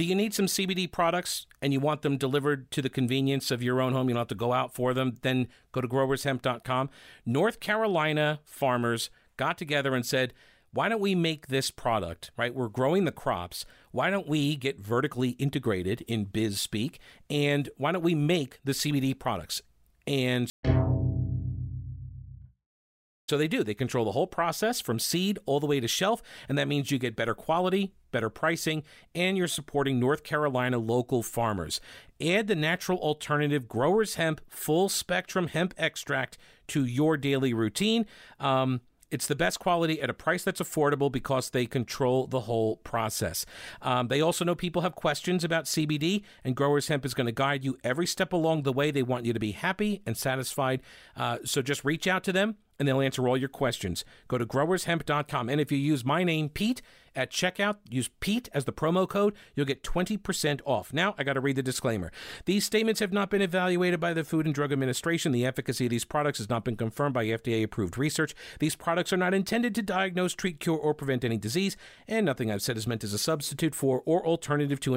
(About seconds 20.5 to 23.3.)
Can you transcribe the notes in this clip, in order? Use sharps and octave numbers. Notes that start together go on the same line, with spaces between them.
B1 F#2 C3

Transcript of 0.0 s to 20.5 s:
you need some CBD products and you want them delivered to the convenience of your own home? You don't have to go out for them. Then go to growershemp.com. North Carolina farmers got together and said, why don't we make this product, right? We're growing the crops. Why don't we get vertically integrated in biz speak? And why don't we make the CBD products? And